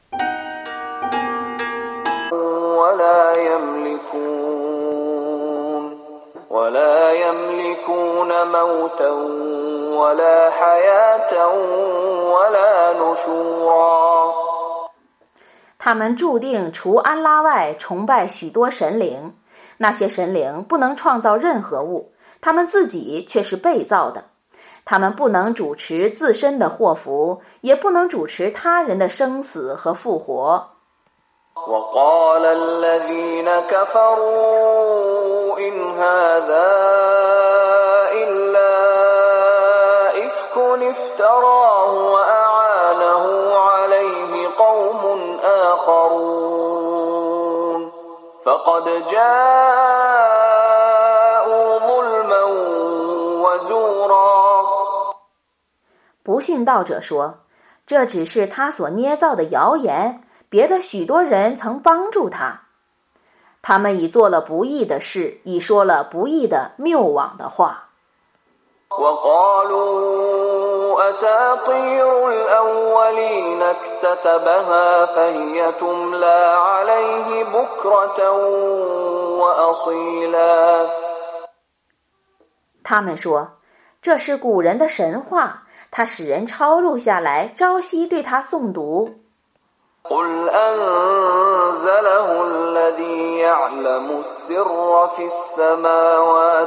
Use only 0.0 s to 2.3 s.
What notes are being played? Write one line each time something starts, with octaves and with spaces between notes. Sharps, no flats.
G5
D#4 F#5
A#3
G5
A#3 G#5
A#3
E4 G#5